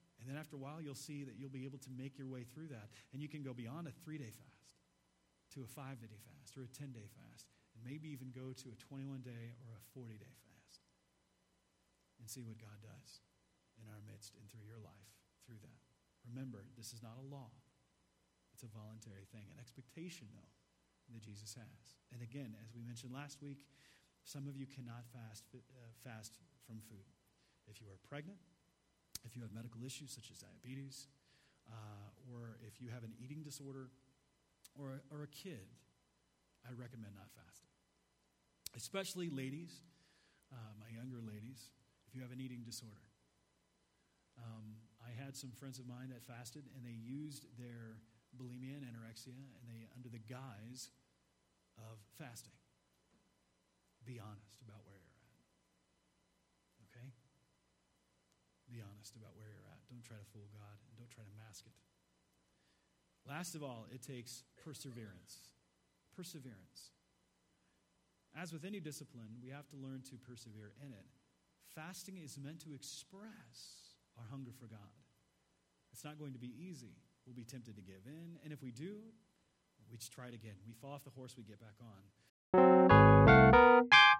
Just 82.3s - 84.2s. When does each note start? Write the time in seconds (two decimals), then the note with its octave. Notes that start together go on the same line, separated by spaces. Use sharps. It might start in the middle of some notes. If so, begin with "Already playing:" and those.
82.54 F#3 C4
82.89 G#1 G#4 B4 C#5
83.26 C2 A3 F5 F#5
83.53 B3 A#4
83.92 G#5 C6 D6 G6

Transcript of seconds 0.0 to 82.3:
And then after a while, you'll see that you'll be able to make your way through that. And you can go beyond a three day fast to a five day fast or a 10 day fast, and maybe even go to a 21 day or a 40 day fast and see what God does in our midst and through your life through that. Remember, this is not a law, it's a voluntary thing, an expectation, though, that Jesus has. And again, as we mentioned last week, some of you cannot fast, uh, fast from food. If you are pregnant, if you have medical issues such as diabetes, uh, or if you have an eating disorder, or, or a kid, I recommend not fasting. Especially ladies, uh, my younger ladies, if you have an eating disorder. Um, I had some friends of mine that fasted and they used their bulimia and anorexia and they under the guise of fasting. Be honest about where you're at. Okay? Be honest about where you're at. Don't try to fool God and don't try to mask it. Last of all, it takes perseverance. Perseverance. As with any discipline, we have to learn to persevere in it. Fasting is meant to express our hunger for God. It's not going to be easy. We'll be tempted to give in, and if we do, we just try it again. We fall off the horse, we get back on.